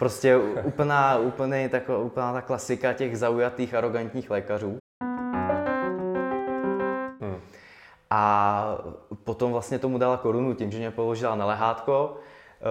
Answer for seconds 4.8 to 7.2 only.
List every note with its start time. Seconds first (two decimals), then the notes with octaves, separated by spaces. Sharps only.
5.01 B3
5.17 B3
5.33 F#2
5.49 D4
5.66 C4
5.82 F#3
5.98 F#3
6.15 C4
6.31 G4
6.47 C4
6.63 G3
6.80 C4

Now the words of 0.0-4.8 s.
Prostě úplná, úplný, tak, úplná ta klasika těch zaujatých, arrogantních lékařů.